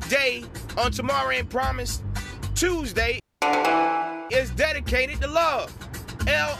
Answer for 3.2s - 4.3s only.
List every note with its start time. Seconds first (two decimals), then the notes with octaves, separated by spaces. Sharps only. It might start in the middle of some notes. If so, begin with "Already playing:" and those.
3.42 D3
3.53 C3
3.65 E3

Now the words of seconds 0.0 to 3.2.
day on Tomorrow Ain't Promise Tuesday